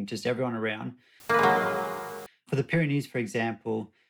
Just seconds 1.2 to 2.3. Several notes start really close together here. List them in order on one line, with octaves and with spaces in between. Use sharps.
A#3 B4 G#3 F#3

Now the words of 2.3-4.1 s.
For the Pyrenees, for example,